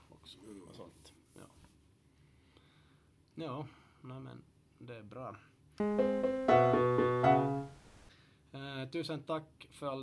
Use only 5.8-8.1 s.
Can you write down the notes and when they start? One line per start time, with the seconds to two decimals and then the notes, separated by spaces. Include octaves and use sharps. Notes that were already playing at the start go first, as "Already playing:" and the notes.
Already playing: G#3
5.99 C4
6.23 C4
6.48 B2 E5 F#5
6.73 B2
6.98 B2
7.23 C#3 E5 F#5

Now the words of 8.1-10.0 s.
Eh, tusen tack för all